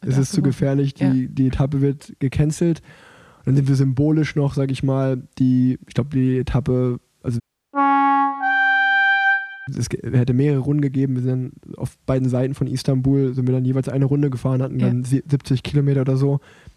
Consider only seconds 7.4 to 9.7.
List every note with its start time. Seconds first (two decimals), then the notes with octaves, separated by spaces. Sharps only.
7.76 C#4
8.43 G5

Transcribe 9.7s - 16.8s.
es hätte mehrere Runden gegeben. Wir sind dann auf beiden Seiten von Istanbul, sind wir dann jeweils eine Runde gefahren, hatten Ja. dann sie- 70 Kilometer oder so.